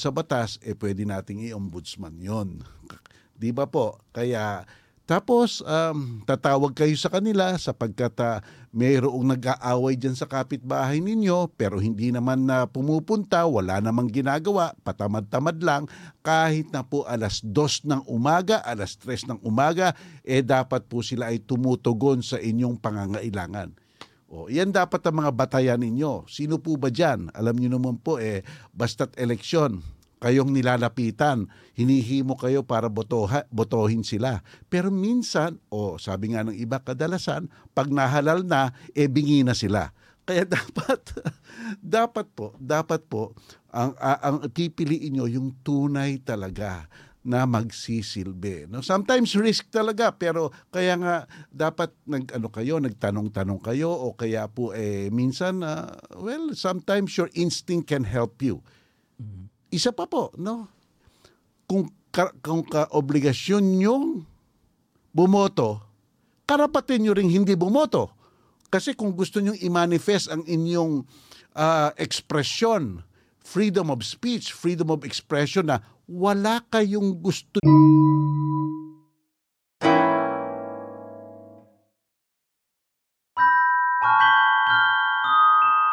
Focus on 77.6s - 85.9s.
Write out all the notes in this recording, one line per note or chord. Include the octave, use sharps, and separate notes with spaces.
D3 D#4 B5
G#2 E3 A#3 C#4 E4 G5
B5 E6 G6 A#6
G#5 A5 C#6 F6 F#6
C#6 F6 G6 B6 F#7 G7
F6 G6 G7
D#6
E7